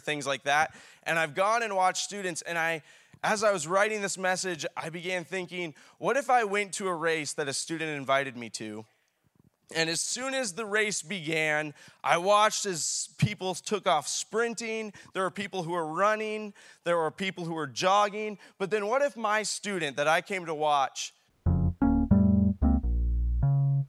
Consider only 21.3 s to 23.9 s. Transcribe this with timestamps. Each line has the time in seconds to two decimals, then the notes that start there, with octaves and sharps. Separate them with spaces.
21.46 E1 F2 C#3
21.82 D1 A#3 C#4
22.11 F2 A2 G3 A3
22.62 C#2 G#3 A#3 C4
22.83 A#1
23.43 C#3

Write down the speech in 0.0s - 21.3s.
things like that. And I've gone and watched students, and I, as I was writing this message, I began thinking, what if I went to a race that a student invited me to? And as soon as the race began, I watched as people took off sprinting. There were people who were running. There were people who were jogging. But then, what if my student that I came to watch